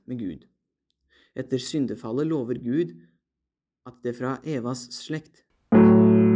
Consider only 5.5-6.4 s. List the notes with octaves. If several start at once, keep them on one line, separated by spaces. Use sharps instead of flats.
A2 F#3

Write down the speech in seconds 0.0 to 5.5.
med Gud. Etter syndefallet lover Gud at det fra Evas slekt